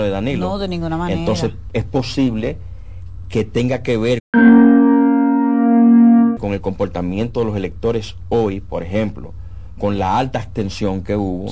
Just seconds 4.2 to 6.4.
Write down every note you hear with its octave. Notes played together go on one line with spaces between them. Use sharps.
A#3 C#4 G6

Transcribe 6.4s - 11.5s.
con el comportamiento de los electores hoy, por ejemplo, con la alta abstención que hubo,